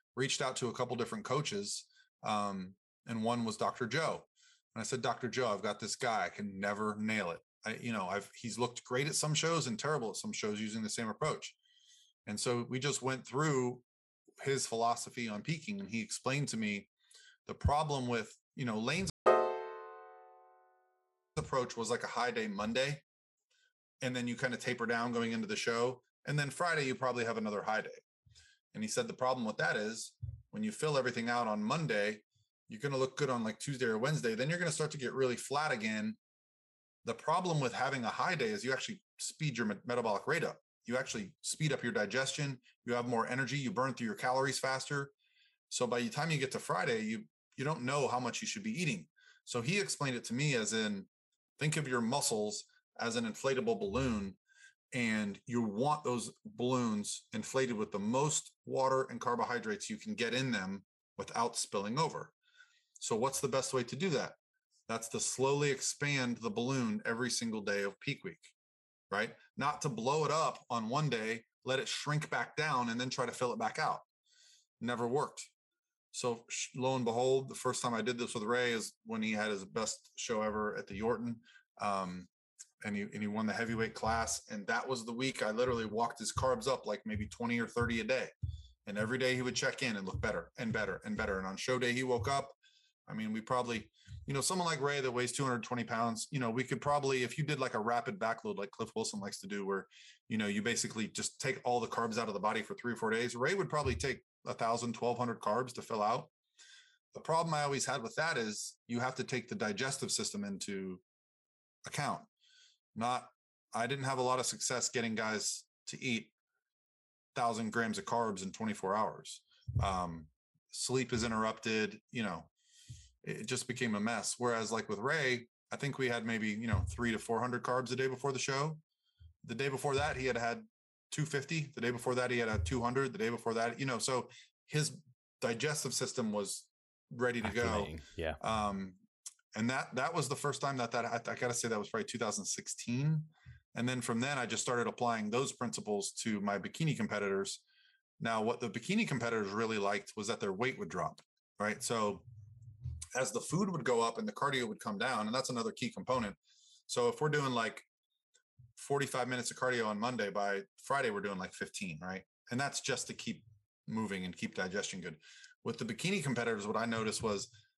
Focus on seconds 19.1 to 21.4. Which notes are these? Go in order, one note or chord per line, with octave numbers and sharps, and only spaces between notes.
F#4 A4 C5 D#5 E5